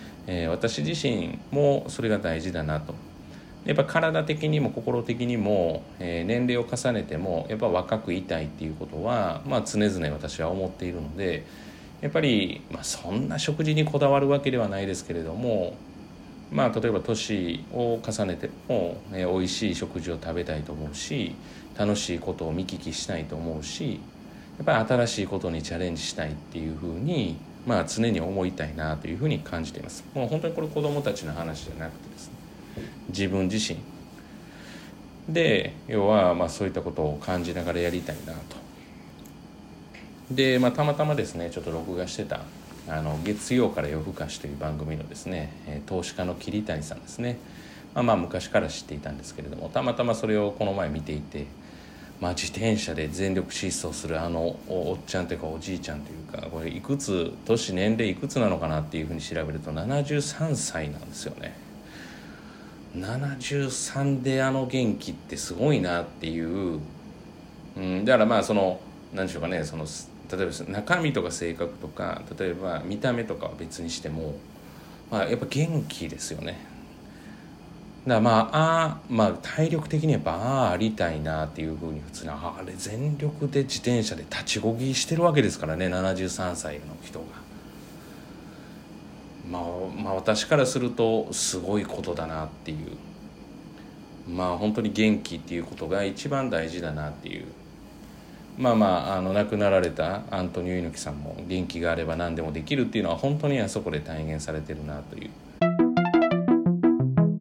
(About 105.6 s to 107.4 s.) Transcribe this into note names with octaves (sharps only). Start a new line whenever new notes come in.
F3 E5
B3 E4
F3 F5
A5
B3 E4 F5
E5
F3 D5
B3 E4
F3
B3 E4
C3
E3 G#3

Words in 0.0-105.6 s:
えー、私自身もそれが大事だなとやっぱ体的にも心的にも、えー、年齢を重ねてもやっぱ若くいたいっていうことは、まあ、常々私は思っているのでやっぱり、まあ、そんな食事にこだわるわけではないですけれども、まあ、例えば年を重ねても、えー、美味しい食事を食べたいと思うし楽しいことを見聞きしたいと思うしやっぱり新しいことにチャレンジしたいっていうふうに、まあ、常に思いたいなというふうに感じています。もう本当にこれ子どもたちの話じゃなくてですね自分自身。で要はまあそういったことを感じながらやりたいなと。で、まあ、たまたまですねちょっと録画してた「あの月曜から夜更かし」という番組のですね投資家の桐谷さんですね。まあまあ昔から知っていたんですけれどもたまたまそれをこの前見ていて まあ、自転車で全力疾走するあのおっちゃんというかおじいちゃんというかこれいくつ年年齢いくつなのかなっていうふうに調べると73歳なんですよね。73であの元気ってすごいなっていう、うん、だからまあその何でしょうかねその例えば中身とか性格とか例えば見た目とかは別にしても、まあ、やっぱ元気ですよね だからまああまあ体力的にやっぱああありたいなっていうふうに普通にあれ全力で自転車で立ちこぎしてるわけですからね73歳の人が。まあ、まあ私からするとすごいことだなっていう。まあ本当に元気っていうことが一番大事だなっていう。まあまああの亡くなられたアントニオ猪木さんも元気があれば何でもできるっていうのは本当にあそこで体現されてるなという。